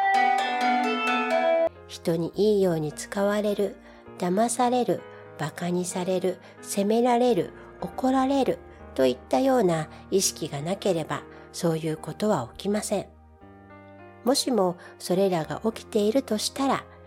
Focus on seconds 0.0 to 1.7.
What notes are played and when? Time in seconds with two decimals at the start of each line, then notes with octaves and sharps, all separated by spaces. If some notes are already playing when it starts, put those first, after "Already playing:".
Already playing: G4
0.14 B3
0.38 D4
0.61 B3 F5
0.84 A4
1.07 B3
1.30 E4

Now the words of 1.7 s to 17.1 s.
人にいいように使われる、騙される、馬鹿にされる、責められる、怒られるといったような意識がなければそういうことは起きません。もしもそれらが起きているとしたら、